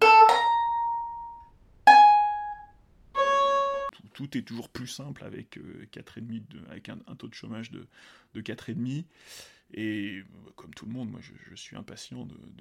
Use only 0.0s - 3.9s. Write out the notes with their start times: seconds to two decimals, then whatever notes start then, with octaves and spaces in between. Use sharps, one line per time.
0.02 A4
0.29 A#5
1.87 G#5
3.15 C#5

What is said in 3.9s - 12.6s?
Tout, tout est toujours plus simple avec, euh, 4,5 de, avec un, taux de chômage de, de 4,5. Et comme tout le monde, moi je, suis impatient d'y